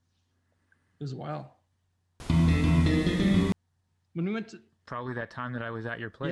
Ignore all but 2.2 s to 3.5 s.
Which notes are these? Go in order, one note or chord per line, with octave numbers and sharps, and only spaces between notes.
E2
D3
E2
D#3
F3
G3
F#2